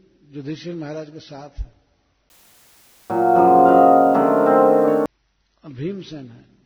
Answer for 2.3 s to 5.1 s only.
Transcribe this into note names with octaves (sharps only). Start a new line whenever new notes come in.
A#2 F#3
F#2 C#3 F3 F#3
F#3 D#5 F5
D#3 A3 D4 C5
C4
D4 C#5